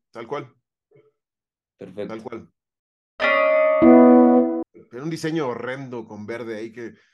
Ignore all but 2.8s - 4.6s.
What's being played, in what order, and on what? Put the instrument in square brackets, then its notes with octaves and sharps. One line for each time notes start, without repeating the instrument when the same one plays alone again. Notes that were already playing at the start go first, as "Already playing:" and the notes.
[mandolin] C#4 D4 D#5
[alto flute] B3 [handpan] E4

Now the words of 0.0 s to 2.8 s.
tal cual. Perfecto. Tal cual.